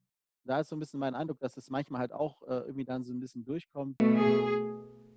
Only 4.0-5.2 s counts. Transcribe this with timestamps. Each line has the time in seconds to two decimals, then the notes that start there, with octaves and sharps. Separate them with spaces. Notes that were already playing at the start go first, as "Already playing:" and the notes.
Already playing: B2 A3
4.15 G#4